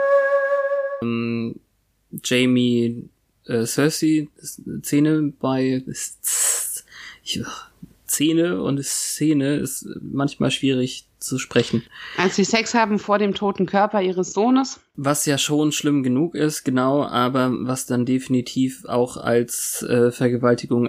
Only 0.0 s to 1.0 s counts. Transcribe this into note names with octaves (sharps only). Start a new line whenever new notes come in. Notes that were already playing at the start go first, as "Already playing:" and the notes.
Already playing: C#5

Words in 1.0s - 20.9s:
ähm, Jamie äh, Cersei Szene bei ich, Szene und Szene ist manchmal schwierig zu sprechen. Als sie Sex haben vor dem toten Körper ihres Sohnes? Was ja schon schlimm genug ist, genau, aber was dann definitiv auch als äh, Vergewaltigung